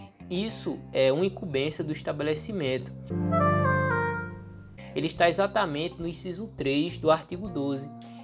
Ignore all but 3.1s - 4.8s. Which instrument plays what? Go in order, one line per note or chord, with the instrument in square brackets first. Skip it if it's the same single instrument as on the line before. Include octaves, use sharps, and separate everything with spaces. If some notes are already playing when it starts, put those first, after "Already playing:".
Already playing: [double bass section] G2 D3 F3
[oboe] E5
D5
C5
A#4